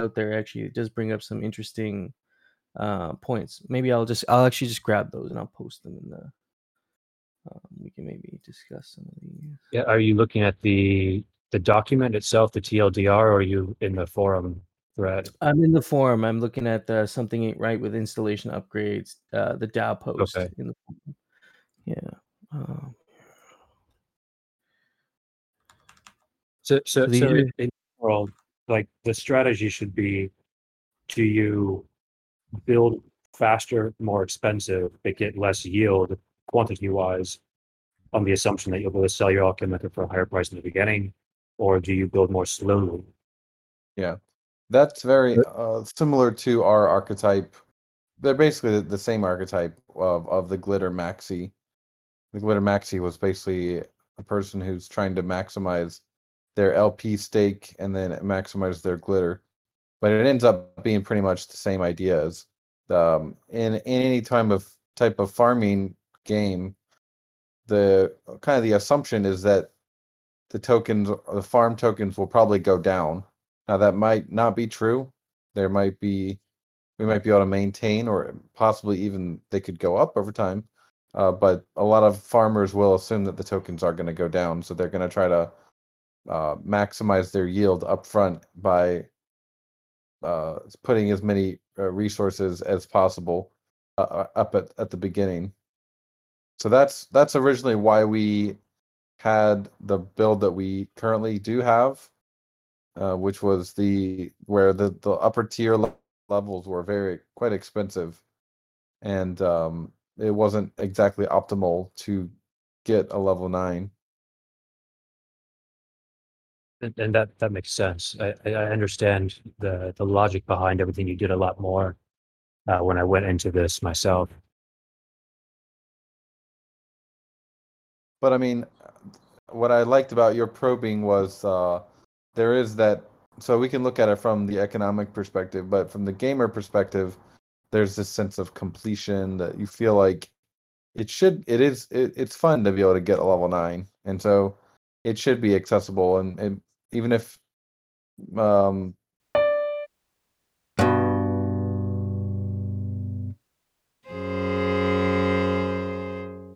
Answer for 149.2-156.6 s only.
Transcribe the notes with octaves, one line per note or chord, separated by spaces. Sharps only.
D5
G2 B2
F#2 G#4 C5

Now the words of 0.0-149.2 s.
out there. Actually, it does bring up some interesting uh, points. Maybe I'll just I'll actually just grab those and I'll post them in the. Um, we can maybe discuss some of these. Yeah, are you looking at the the document itself, the TLDR, or are you in the forum thread? I'm in the forum. I'm looking at the something ain't right with installation upgrades. Uh, the DAO post Okay. in the forum. Yeah. Um, So, so, So these so in world, like the strategy should be, do you build faster, more expensive, but get less yield quantity wise, on the assumption that you'll be able to sell your alchemica for a higher price in the beginning, or do you build more slowly? That's very uh, similar to our archetype. They're basically the, same archetype of, of the glitter maxi. The glitter maxi was basically a person who's trying to maximize their LP stake and then maximize their glitter. But it ends up being pretty much the same idea as um, in, in any time of type of farming game. The kind of the assumption is that the tokens, the farm tokens, will probably go down. Now that might not be true. There might be we might be able to maintain or possibly even they could go up over time. Uh, but a lot of farmers will assume that the tokens are going to go down, so they're going to try to uh, maximize their yield up front by uh, putting as many uh, resources as possible uh, uh, up at, at the beginning. So that's that's originally why we had the build that we currently do have uh, which was the where the the upper tier le- levels were very quite expensive, and um, it wasn't exactly optimal to get a level nine. And, and that that makes sense. I, I I understand the the logic behind everything you did a lot more uh, when I went into this myself. But I mean, what I liked about your probing was uh, there is that. So we can look at it from the economic perspective, but from the gamer perspective, there's this sense of completion that you feel like it should. It is. It, it's fun to be able to get a level nine, and so it should be accessible and, and even if um